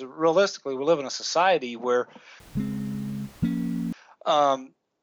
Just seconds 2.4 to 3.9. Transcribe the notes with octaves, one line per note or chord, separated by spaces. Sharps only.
C#3 G#3 C4
F3 A#3 C#4